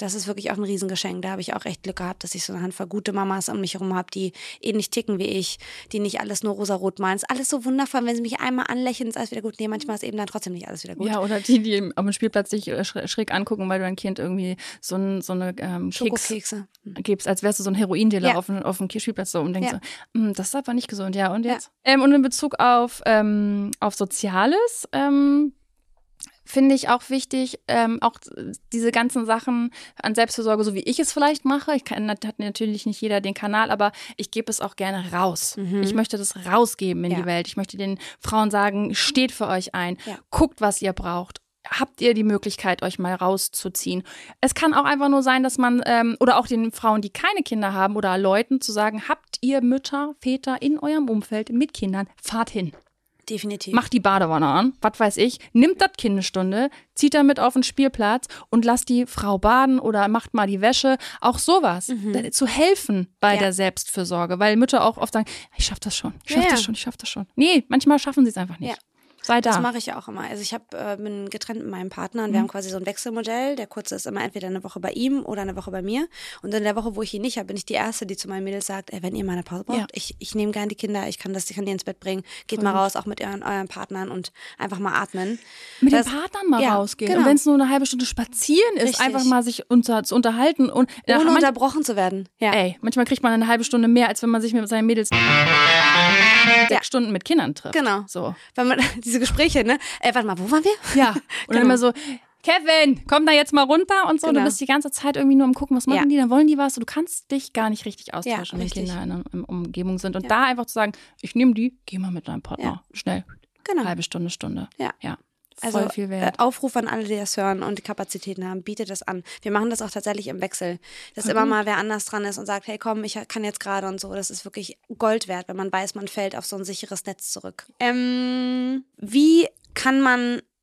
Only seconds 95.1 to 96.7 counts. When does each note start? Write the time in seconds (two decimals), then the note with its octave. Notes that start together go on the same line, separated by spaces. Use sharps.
95.12 A#2
95.27 D3
95.46 E3
95.52 D3
95.66 E3
95.81 D3
95.94 F3
96.07 G3
96.20 A3
96.33 A#3
96.47 A#3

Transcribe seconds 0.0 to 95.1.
Das ist wirklich auch ein Riesengeschenk. Da habe ich auch echt Glück gehabt, dass ich so eine Handvoll gute Mamas um mich herum habe, die ähnlich ticken wie ich, die nicht alles nur rosarot meinen. Ist alles so wundervoll, wenn sie mich einmal anlächeln, ist alles wieder gut. Nee, manchmal ist eben dann trotzdem nicht alles wieder gut. Ja, oder die, die am Spielplatz sich äh, schräg angucken, weil du dein Kind irgendwie so, ein, so eine ähm, Keks gibst, als wärst du so ein Heroindealer ja. auf, auf dem Spielplatz so und denkst ja. so, hm, das ist aber nicht gesund. Ja, und jetzt? Ja. Ähm, und in Bezug auf, ähm, auf Soziales, ähm, finde ich auch wichtig, ähm, auch diese ganzen Sachen an Selbstversorge, so wie ich es vielleicht mache. Ich kann, hat natürlich nicht jeder den Kanal, aber ich gebe es auch gerne raus. Mhm. Ich möchte das rausgeben in ja. die Welt. Ich möchte den Frauen sagen, steht für euch ein, ja. guckt, was ihr braucht habt ihr die Möglichkeit, euch mal rauszuziehen. Es kann auch einfach nur sein, dass man, ähm, oder auch den Frauen, die keine Kinder haben oder Leuten zu sagen, habt ihr Mütter, Väter in eurem Umfeld mit Kindern, fahrt hin. Definitiv. Macht die Badewanne an, was weiß ich, nimmt das Kind eine Stunde, zieht damit auf den Spielplatz und lasst die Frau baden oder macht mal die Wäsche. Auch sowas. Mhm. Zu helfen bei ja. der Selbstfürsorge, weil Mütter auch oft sagen, ich schaff das schon, ich schaff ja, das schon, ich schaff das schon. Nee, manchmal schaffen sie es einfach nicht. Ja. Sei da. Das mache ich ja auch immer. Also ich hab, äh, bin getrennt mit meinem Partner und mhm. wir haben quasi so ein Wechselmodell. Der kurze ist immer entweder eine Woche bei ihm oder eine Woche bei mir. Und in der Woche, wo ich ihn nicht habe, bin ich die Erste, die zu meinen Mädels sagt, ey, wenn ihr mal eine Pause braucht, ja. ich, ich nehme gerne die Kinder, ich kann das, ich kann die ins Bett bringen. Geht Voll mal raus, auch mit euren, euren Partnern und einfach mal atmen. Mit das, den Partnern mal ja, rausgehen. Genau. Und wenn es nur eine halbe Stunde spazieren ist, Richtig. einfach mal sich unter, zu unterhalten und ohne manch, unterbrochen zu werden. Ja. Ey, manchmal kriegt man eine halbe Stunde mehr, als wenn man sich mit seinen Mädels